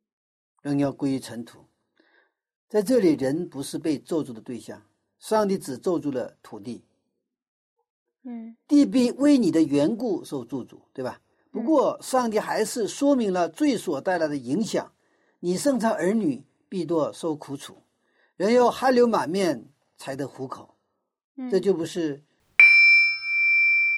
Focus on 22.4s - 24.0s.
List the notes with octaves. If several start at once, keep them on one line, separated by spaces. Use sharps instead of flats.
D7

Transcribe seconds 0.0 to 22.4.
仍要归于尘土。在这里，人不是被咒诅的对象，上帝只咒诅了土地。嗯地必为你的缘故受咒诅，对吧？不过，上帝还是说明了罪所带来的影响。你生产儿女，必多受苦楚，人要汗流满面才得糊口，嗯，这就不是